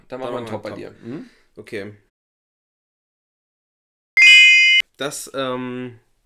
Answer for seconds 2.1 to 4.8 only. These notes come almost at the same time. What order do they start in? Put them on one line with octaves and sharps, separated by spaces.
C7 D#7 F#7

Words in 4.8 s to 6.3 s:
Das ähm,